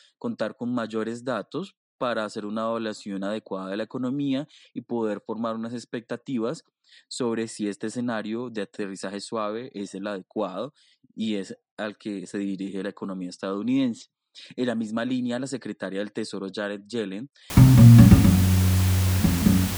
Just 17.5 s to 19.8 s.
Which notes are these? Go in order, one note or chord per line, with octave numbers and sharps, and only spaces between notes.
C3
A#2
F#2
F2
F#2
F2
F#2